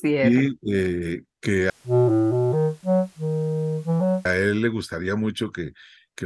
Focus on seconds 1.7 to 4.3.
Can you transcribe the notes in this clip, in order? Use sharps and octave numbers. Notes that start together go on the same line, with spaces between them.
B2
A2
B2
D#3
F#3
D#3
E3
F#3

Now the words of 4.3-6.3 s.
a él le gustaría mucho que, que